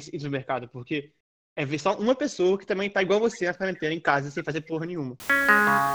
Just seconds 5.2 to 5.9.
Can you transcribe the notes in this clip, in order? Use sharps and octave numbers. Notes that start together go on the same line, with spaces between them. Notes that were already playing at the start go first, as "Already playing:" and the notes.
C#4
G#3
C#3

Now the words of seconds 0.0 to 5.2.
ir no supermercado, porque é ver só uma pessoa que também tá igual você na quarentena em casa sem fazer porra nenhuma,